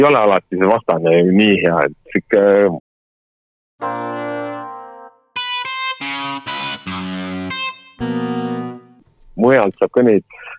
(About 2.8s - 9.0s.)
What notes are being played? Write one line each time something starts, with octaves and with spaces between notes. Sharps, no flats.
A#2 A#3 C4 D4
B4
C5
C#3
C#2 B4
F#2
C5
B2 F3 A#3 B3